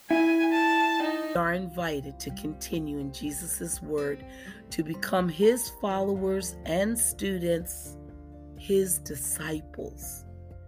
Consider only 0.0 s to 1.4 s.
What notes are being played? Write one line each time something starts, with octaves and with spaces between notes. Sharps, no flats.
E4 G#5
A5
D#4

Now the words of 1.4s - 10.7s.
are invited to continue in Jesus' word to become his followers and students, his disciples.